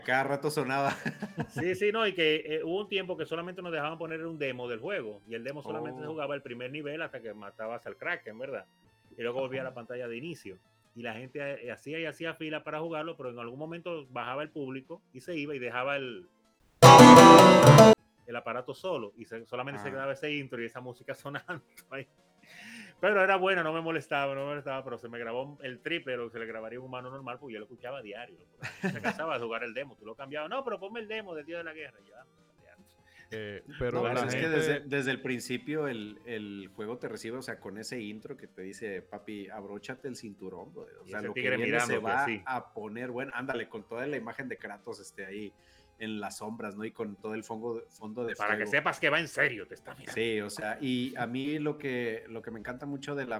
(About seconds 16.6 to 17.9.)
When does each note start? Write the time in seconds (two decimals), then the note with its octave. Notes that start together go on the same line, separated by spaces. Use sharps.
16.83 E3 G3 C#4
16.98 E3 B3 D4
17.16 E3 G3
17.38 F#3
17.63 D2 D3
17.78 A3